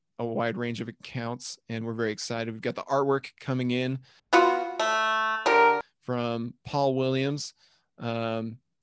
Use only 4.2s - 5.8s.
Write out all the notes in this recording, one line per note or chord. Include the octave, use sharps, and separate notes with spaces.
B3 F4 F#4
A3
D3 G4 A#4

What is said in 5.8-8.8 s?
from Paul Williams, um,